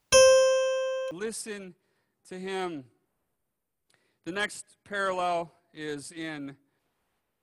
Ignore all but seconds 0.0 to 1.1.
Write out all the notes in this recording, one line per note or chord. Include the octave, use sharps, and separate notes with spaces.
C5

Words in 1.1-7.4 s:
Listen to him. The next parallel is in